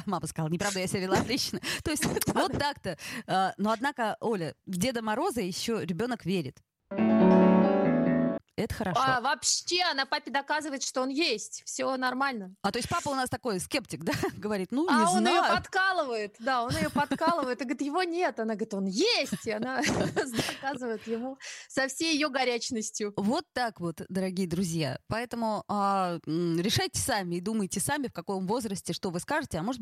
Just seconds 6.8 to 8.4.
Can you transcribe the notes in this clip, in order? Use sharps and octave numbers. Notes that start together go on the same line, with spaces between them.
G3
A2 F#3 A3
A3 C#4
F#3 B3 D4
C#4 E4
A2 D4 F#4
G3
E2
E2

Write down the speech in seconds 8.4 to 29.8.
Это хорошо. А, А, вообще, она папе доказывает, что он есть. Все нормально. то есть папа у нас такой скептик, да? Говорит, ну, не а он ее знаю. подкалывает. Да, он ее подкалывает. И говорит, его нет. Она говорит, он есть. И она доказывает ему со всей ее горячностью. Вот так вот, дорогие друзья. Поэтому а, решайте сами и думайте сами, в каком возрасте, что вы скажете, а может